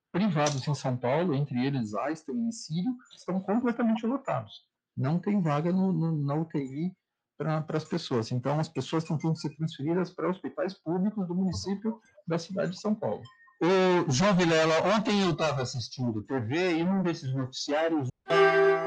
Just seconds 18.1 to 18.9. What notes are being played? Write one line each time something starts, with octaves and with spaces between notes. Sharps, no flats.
E3 G4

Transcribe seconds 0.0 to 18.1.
privados em São Paulo, entre eles Einstein e Sírio, estão completamente lotados. Não tem vaga no, no, na UTI para as pessoas. Então, as pessoas estão tendo que ser transferidas para hospitais públicos do município da cidade de São Paulo. O João Vilela, ontem eu estava assistindo TV e num desses noticiários,